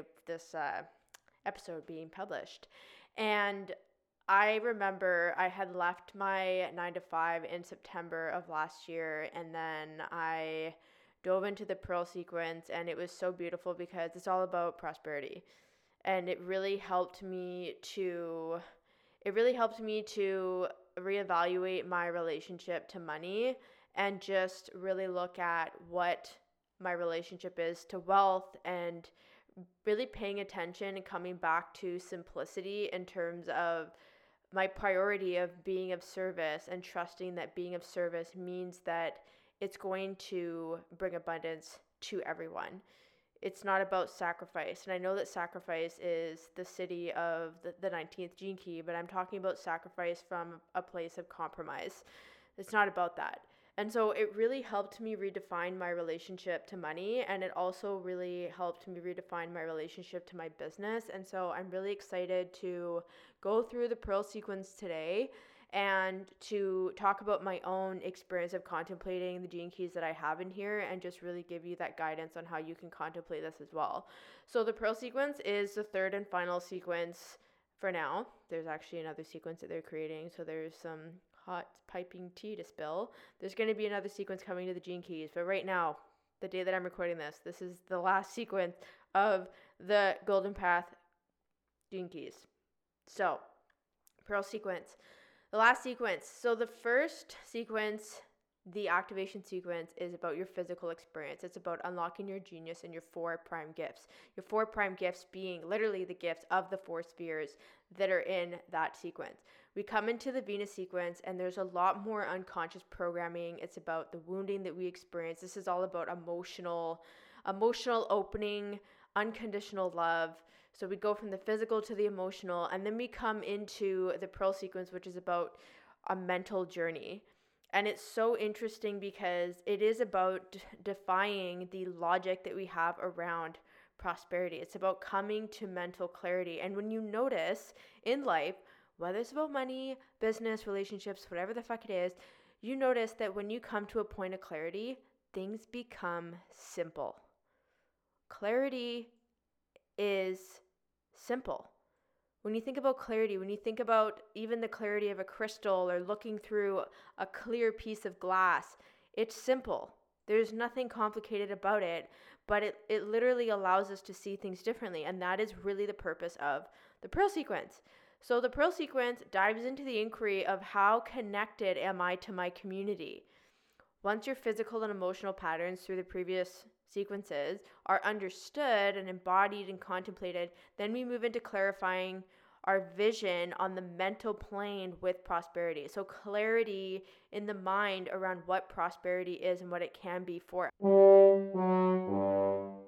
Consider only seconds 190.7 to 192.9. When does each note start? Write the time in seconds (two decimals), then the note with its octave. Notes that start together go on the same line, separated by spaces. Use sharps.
190.82 G3
191.54 F#3
192.07 G2